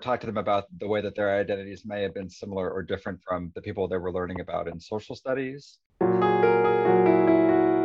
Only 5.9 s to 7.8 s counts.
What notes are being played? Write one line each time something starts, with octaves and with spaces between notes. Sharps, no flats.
A#2 F#3
G#4
A#4
G#4
A#2 F#3 F#4
E4
E4
F#4